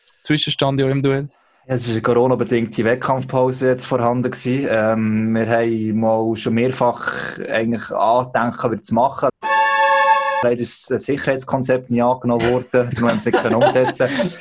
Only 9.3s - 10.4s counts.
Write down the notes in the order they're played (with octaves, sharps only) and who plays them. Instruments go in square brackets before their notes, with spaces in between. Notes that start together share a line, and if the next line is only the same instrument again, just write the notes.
[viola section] C#5 A5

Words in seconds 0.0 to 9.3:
Zwischenstand ja im Duell? Ja, Es war eine Corona-bedingte Wettkampfpause jetzt vorhanden. Gewesen. Ähm, wir haben mal schon mehrfach eigentlich angedenkt, wieder zu machen.